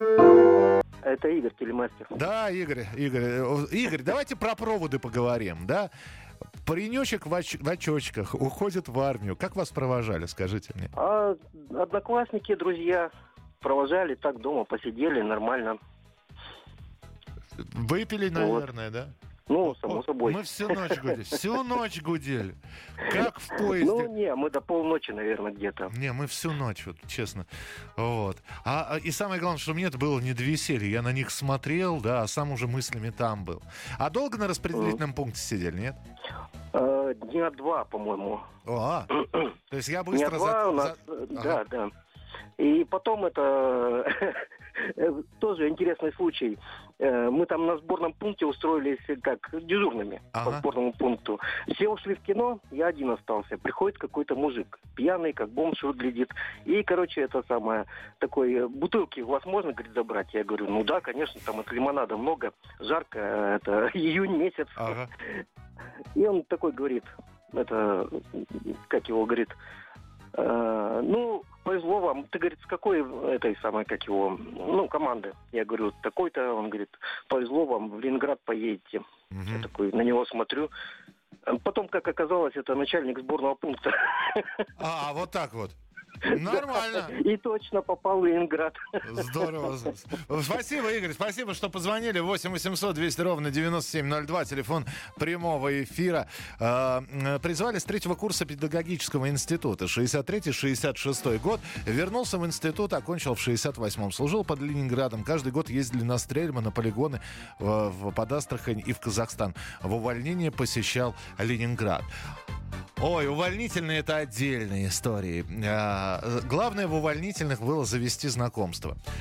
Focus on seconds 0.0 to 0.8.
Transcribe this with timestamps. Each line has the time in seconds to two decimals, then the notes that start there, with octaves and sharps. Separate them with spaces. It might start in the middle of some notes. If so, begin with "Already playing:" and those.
Already playing: A3
0.18 G2 F4
0.55 G3